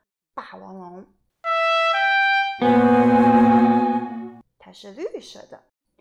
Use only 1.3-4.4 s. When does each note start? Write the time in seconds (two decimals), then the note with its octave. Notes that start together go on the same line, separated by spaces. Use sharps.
1.46 E5
1.94 G5
2.62 A#2 B3 F#4 C5 G#5